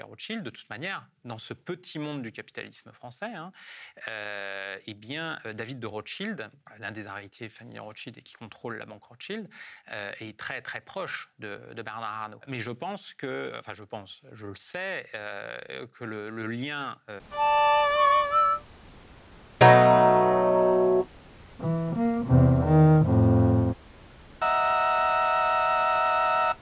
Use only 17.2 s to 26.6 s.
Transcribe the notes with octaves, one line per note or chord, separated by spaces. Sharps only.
D5 A5
C#6
E6
B2 F#3 A3 D#4
E3
A#3
E2 C3
D#3
F2 A2
D#5 E5 F#5 A#5 E6